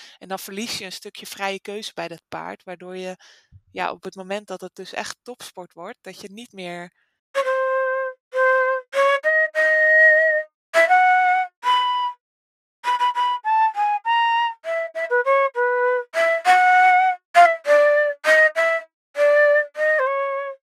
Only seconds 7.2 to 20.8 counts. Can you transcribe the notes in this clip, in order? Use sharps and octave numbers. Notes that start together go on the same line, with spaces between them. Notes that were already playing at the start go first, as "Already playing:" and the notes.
C#5
C5
C5
C#5
D#5
D#5
E5
F#5
B5
B5
B5
B5
A5
G#5
A#5
E5
E5
B4
C#5
B4
E5
F#5
F5
E5
D5
D#5
E5
D5
D#5
C5
C#5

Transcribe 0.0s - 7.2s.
En dan verlies je een stukje vrije keuze bij dat paard. Waardoor je ja, op het moment dat het dus echt topsport wordt, dat je niet meer.